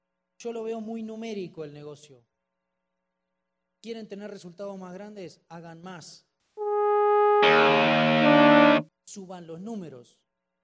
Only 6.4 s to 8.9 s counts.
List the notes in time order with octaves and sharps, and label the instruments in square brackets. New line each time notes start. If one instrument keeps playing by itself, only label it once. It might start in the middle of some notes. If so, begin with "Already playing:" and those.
[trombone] G#4
[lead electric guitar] D#2
[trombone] D4